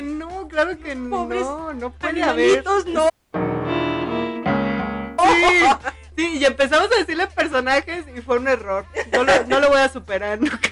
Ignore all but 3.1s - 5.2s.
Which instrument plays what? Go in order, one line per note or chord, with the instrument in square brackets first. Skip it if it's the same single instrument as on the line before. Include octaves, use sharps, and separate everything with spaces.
[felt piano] E1 D#3 [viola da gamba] F#3
[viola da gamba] D4 E4 F4
A#3 E4
[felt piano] C#2 C#3 [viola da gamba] A#3 C#4
[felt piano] C#2